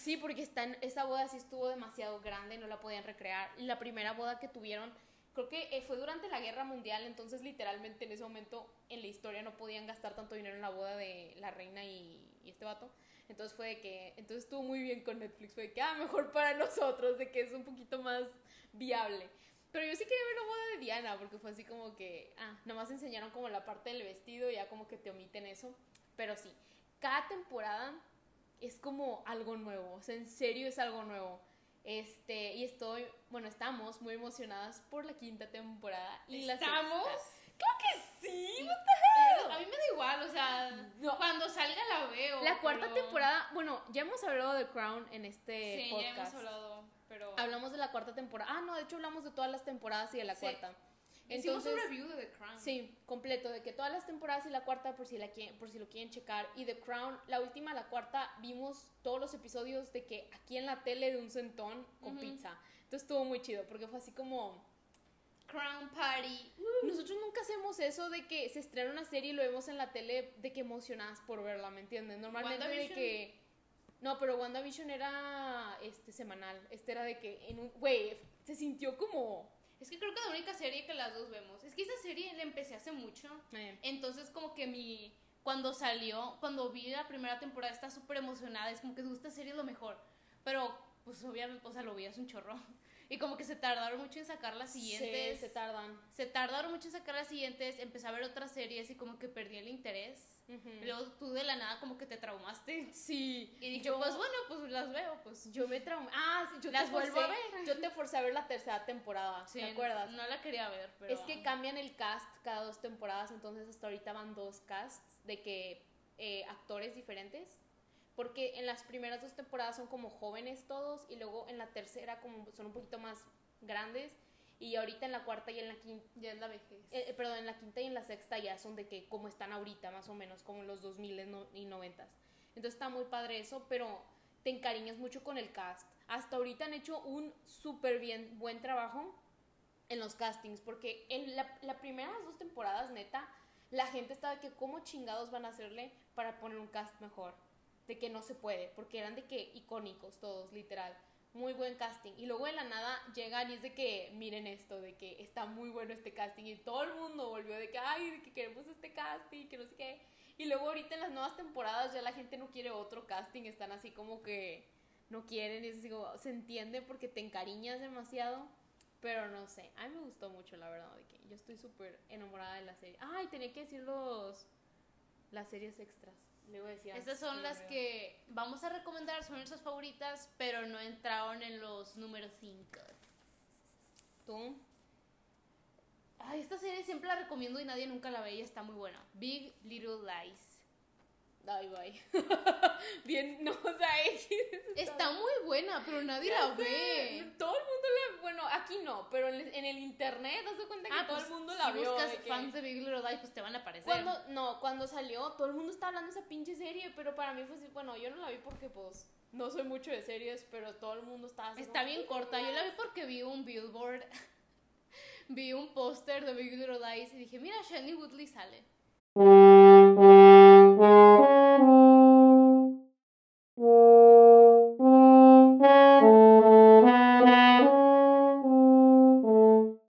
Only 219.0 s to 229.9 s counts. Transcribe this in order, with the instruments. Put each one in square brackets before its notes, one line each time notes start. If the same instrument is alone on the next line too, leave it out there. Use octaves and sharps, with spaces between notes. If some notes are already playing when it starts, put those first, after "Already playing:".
[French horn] G3
G3
G#3
C#4
C4
A#3
C4
C#4
A3
A3
B3
B3
C#4
C4
A3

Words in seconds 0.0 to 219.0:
sí, porque está en- esa boda sí estuvo demasiado grande, no la podían recrear. La primera boda que tuvieron, creo que eh, fue durante la guerra mundial, entonces literalmente en ese momento en la historia no podían gastar tanto dinero en la boda de la reina y, y este vato. Entonces fue de que, entonces estuvo muy bien con Netflix, fue de que, ah, mejor para nosotros, de que es un poquito más viable. Pero yo sí quería ver la boda de Diana, porque fue así como que, ah, nomás enseñaron como la parte del vestido, y ya como que te omiten eso. Pero sí, cada temporada es como algo nuevo, o sea, en serio es algo nuevo. Este, y estoy, bueno, estamos muy emocionadas por la quinta temporada. Y la ¿Estamos? Claro que sí. A mí me da igual, o sea, No. cuando salga la veo. La cuarta pero- temporada, bueno, ya hemos hablado de Crown en este Sí, podcast. ya hemos hablado, pero... Hablamos de la cuarta temporada. Ah, no, de hecho hablamos de todas las temporadas y de la Sí. cuarta. Hicimos Entonces, un review de The Crown. sí, completo, de que todas las temporadas y la cuarta, por si, la quieren, por si lo quieren checar. Y The Crown, la última, la cuarta, vimos todos los episodios de que aquí en la tele de un centón con pizza. Entonces estuvo muy chido, porque fue así como... Crown Party. Nosotros nunca hacemos eso de que se estrena una serie y lo vemos en la tele de que emocionadas por verla, ¿me entiendes? Normalmente de WandaVision. que... No, pero WandaVision era este semanal. Este era de que en un... Güey, se sintió como... Es que creo que la única serie que las dos vemos. Es que esa serie la empecé hace mucho. eh, Entonces, como que mi. Cuando salió, cuando vi la primera temporada, estaba súper emocionada. Es como que esta serie es lo mejor. Pero, pues obviamente, o sea, lo vi hace un chorro. Y como que se tardaron mucho en sacar las siguientes. Se, se tardan. se tardaron mucho en sacar las siguientes. Empecé a ver otras series y como que perdí el interés. Ujú. Y luego tú de la nada, como que te traumaste. Sí. Y dije, yo, pues bueno, pues las veo. Pues yo me traumé. Ah, sí, yo Las te vuelvo forcé- a ver. Yo te forcé a ver la tercera temporada, Sí, ¿te acuerdas? No la quería ver, pero. Es que cambian el cast cada dos temporadas, entonces hasta ahorita van dos casts de que eh, actores diferentes. Porque en las primeras dos temporadas son como jóvenes todos y luego en la tercera como son un poquito más grandes y ahorita en la cuarta y en la quinta, Ya es la vejez. eh, perdón, en la quinta y en la sexta ya son de que como están ahorita más o menos, como en los 2000 no- y 90. Entonces está muy padre eso, pero te encariñas mucho con el cast. Hasta ahorita han hecho un súper bien, buen trabajo en los castings, porque en la, la primeras dos temporadas, neta, la gente estaba de que cómo chingados van a hacerle para poner un cast mejor. De que no se puede, porque eran de que icónicos todos, literal. Muy buen casting. Y luego de la nada llegan y es de que miren esto, de que está muy bueno este casting. Y todo el mundo volvió de que, ay, de que queremos este casting, que no sé qué. Y luego ahorita en las nuevas temporadas ya la gente no quiere otro casting, están así como que no quieren, y es como, se entiende porque te encariñas demasiado. Pero no sé, a mí me gustó mucho, la verdad, de que yo estoy súper enamorada de la serie. Ay, tenía que decir los, las series extras. Estas son las que vamos a recomendar, son nuestras favoritas, pero no entraron en los números 5. ¿Tú? Ay, esta serie siempre la recomiendo y nadie nunca la ve y está muy buena. Big Little Lies. Ay, bye. Bien, no, o sea, X. Está muy buena, pero nadie la ve. Todo el mundo la... Bueno, aquí no, pero en el, en el internet, ¿te das cuenta que Ah, todo pues, el mundo si la vio? buscas de que- fans de Big Little Lies, pues te van a aparecer. Cuando, no, cuando salió, todo el mundo estaba hablando de esa pinche serie, pero para mí fue así, bueno, yo no la vi porque pues no soy mucho de series, pero todo el mundo estaba así Está como, bien corta. Yo la vi porque vi un billboard, vi un póster de Big Little Lies y dije, mira, Shani Woodley sale.